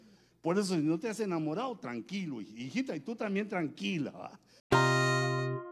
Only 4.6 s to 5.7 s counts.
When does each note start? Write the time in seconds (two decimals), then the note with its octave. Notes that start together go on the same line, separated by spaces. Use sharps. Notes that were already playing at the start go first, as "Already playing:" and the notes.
4.72 C3 F4 G4 D#5 A#5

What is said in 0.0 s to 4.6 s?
Por eso, si no te has enamorado, tranquilo, hijita, y tú también tranquila,